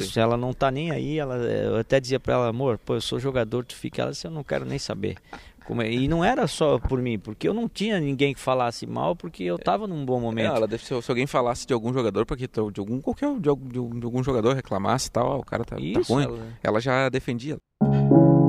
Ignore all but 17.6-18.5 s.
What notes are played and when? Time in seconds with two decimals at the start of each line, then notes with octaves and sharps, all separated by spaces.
17.81 C#2
18.11 C#3 E3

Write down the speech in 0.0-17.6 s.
Isso, ela não tá nem aí. Ela, eu até dizia para ela, amor, pô, eu sou jogador, tu fica. Ela disse, eu não quero nem saber. Como é, e não era só por mim, porque eu não tinha ninguém que falasse mal, porque eu estava num bom momento. É, ela deve ser, se alguém falasse de algum jogador, porque de algum qualquer de algum, de algum jogador reclamasse tal, o cara tá, tá Isso, tá ruim. Ela, ela, já defendia.